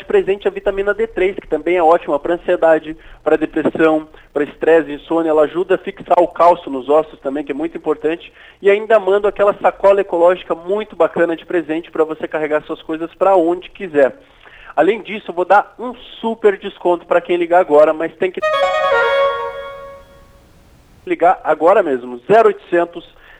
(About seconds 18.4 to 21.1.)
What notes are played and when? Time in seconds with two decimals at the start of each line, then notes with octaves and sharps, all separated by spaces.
18.43 D#5
18.53 C#5
18.62 F#5
18.73 D#5
18.83 C#5
18.92 A#4
19.02 C#5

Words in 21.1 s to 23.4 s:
ligar agora mesmo. 0800